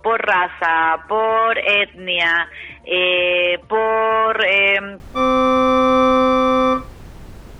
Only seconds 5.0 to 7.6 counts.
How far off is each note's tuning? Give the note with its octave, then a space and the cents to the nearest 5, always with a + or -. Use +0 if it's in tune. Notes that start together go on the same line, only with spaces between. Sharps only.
C4 -20 D6 -10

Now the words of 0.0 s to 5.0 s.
por raza, por etnia, eh, por eh,